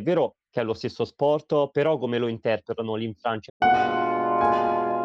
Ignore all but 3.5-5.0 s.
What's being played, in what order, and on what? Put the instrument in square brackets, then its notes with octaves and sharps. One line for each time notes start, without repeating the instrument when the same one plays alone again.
[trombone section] B2 G#3 D4 F4 [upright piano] F#5
[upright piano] G#5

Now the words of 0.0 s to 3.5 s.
È vero che è lo stesso sport, però come lo interpretano lì in Francia?